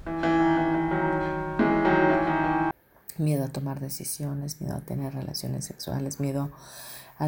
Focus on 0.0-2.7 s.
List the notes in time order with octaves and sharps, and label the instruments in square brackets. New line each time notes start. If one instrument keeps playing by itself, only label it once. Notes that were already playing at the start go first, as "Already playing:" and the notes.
[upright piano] E3
E3
D#3
E3
E3
D#3 F#3
E3 G#3
D#3 F#3
E3
D#3
E3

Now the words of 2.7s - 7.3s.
miedo a tomar decisiones, miedo a tener relaciones sexuales, miedo a